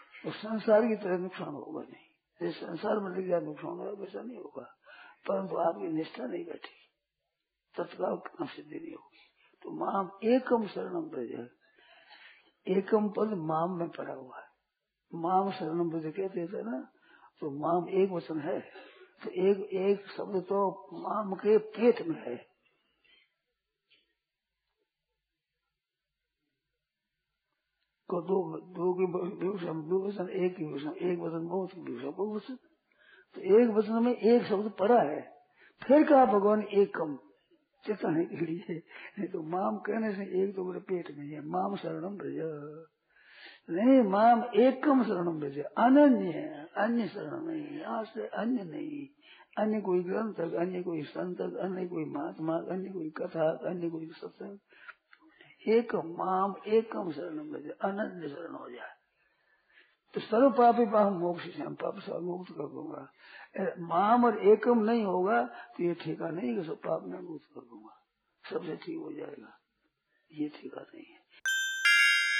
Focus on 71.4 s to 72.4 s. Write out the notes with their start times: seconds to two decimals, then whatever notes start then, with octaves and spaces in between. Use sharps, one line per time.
71.46 G6 G7
71.85 F6 G#6 C7 D7 F7
71.99 G#6 C#7 F7